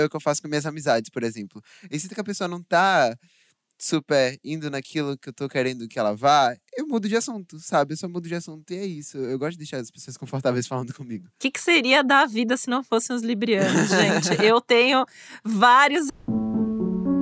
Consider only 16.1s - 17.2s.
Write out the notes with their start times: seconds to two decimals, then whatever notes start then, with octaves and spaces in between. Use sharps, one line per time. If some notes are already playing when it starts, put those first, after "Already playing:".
16.28 A2
16.54 A3
16.80 F#3
17.05 C#4